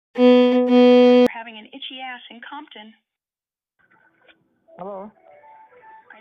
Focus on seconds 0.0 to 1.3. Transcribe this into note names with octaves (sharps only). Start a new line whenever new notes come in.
B3
B3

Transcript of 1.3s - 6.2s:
having an itchy ass in Compton. Hello? I